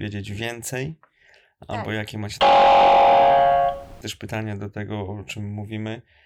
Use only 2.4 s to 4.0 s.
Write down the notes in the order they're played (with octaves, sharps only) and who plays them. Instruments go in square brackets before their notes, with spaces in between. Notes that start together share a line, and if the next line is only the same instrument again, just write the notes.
[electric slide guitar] C#5 F5 G5 G#5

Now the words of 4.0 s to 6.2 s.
też pytania do tego, o czym mówimy.